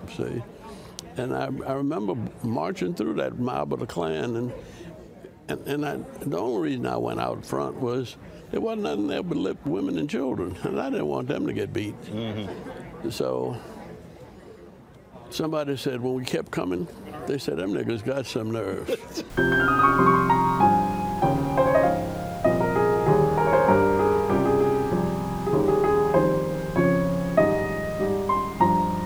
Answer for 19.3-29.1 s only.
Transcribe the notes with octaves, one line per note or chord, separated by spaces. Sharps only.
F2 C3 F3 G6
G6
F6
D#6
D#6
C#6
F2 C3 G3 C6
C#6
C6
A#5
G2 F3 G#5
D#2 C#3 F3 G5
C5
C#5
D#5
G#2 F3 F5
C2 A#2 F3 D#5
A#4
G#4
D#2 D#3 G3 G#4
A#4
C#5
C5
G2 G3 A#4
G#4
C#2 C3 G3 G4
G#4
G#4
F2 C3 G3
G#4
D#2 D#3 G3 G4
G#4
G#4
F2 D#3 G3 C5
F2 C#3 F3 C#5
G#2 D#3 G3 D#5
G#2 G3
C6
G2 F3 A#5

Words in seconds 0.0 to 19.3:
see? And I, I remember marching through that mob of the Klan, and, and, and I, the only reason I went out front was there wasn't nothing there but lip women and children, and I didn't want them to get beat. Mm-hmm. So somebody said when we kept coming, they said them niggas got some nerve.